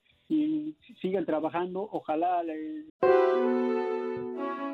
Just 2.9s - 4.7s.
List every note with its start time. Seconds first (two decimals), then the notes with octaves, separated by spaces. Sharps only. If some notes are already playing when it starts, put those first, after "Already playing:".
3.03 E4 F#4 G4 B4 C5
3.38 B3 A4
4.36 C#4 E4